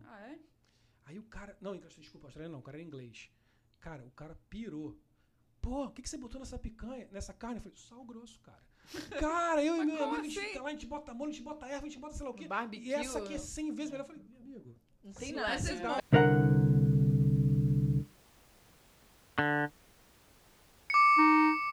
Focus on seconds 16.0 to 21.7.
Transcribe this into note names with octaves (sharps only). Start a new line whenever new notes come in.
C2 D3 A#4 C#5 F#5 A#5
D3
D6 C#7
D#4